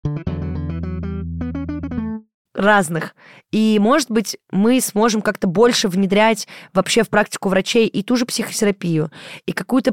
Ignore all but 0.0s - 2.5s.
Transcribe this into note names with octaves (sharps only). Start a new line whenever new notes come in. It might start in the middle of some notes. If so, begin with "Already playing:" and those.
D3
E3
E2 D3 F#3
F#3
D3
E3
F#3
G3
B3
C#4
D4
C#4
B3
A3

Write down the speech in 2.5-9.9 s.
разных, и, может быть, мы сможем как-то больше внедрять вообще в практику врачей и ту же психотерапию, и какую-то